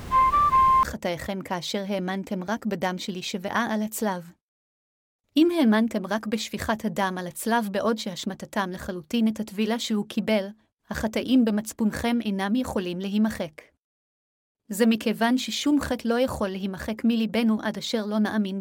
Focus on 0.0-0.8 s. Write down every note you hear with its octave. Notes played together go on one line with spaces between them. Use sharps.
C6
D6
C6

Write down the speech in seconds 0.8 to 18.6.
חטאיכם כאשר האמנתם רק בדם שלי שבעה על הצלב? אם האמנתם רק בשפיכת הדם על הצלב בעוד שהשמטתם לחלוטין את הטבילה שהוא קיבל, החטאים במצפונכם אינם יכולים להימחק. זה מכיוון ששום חטא לא יכול להימחק מליבנו עד אשר לא נאמין